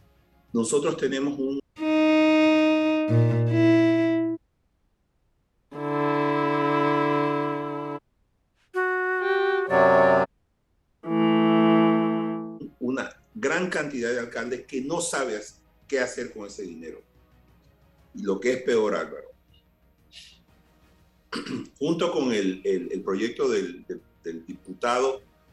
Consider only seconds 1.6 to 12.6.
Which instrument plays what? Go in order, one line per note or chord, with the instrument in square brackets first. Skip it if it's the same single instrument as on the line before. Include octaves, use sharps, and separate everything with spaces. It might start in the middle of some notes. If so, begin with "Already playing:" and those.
[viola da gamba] D#4
A#2
E4
[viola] D3 E4
[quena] F#4
[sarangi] G4
[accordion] F#2 C3 F#3 [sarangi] C#5 [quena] D5
[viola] E3 A3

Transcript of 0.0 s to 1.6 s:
nosotros tenemos